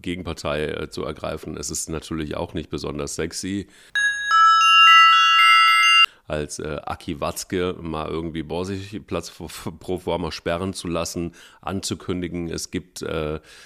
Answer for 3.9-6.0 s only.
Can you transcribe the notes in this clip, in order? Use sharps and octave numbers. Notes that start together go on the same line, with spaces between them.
G#6
E6
F7
B6
F#6
C7
C7
F7